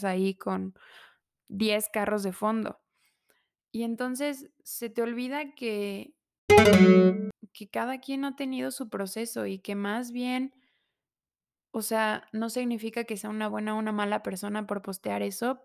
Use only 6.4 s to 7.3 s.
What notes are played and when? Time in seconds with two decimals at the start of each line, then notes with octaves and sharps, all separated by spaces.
6.50 G#4
6.58 A3
6.65 G#3
6.73 F#3